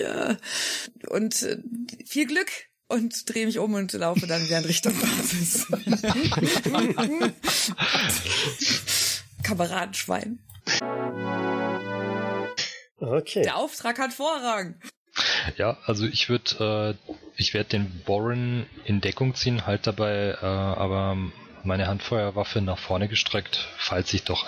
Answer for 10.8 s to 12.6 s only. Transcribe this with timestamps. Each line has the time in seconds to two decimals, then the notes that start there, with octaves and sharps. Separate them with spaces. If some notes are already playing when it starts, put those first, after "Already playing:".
Already playing: B2 A3 C#4
11.08 A2 F#3 C#4 B4
11.76 A2 G3 D4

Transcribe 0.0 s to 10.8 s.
äh, und äh, viel Glück und drehe mich um und laufe dann wieder in Richtung Basis. Kameradenschwein.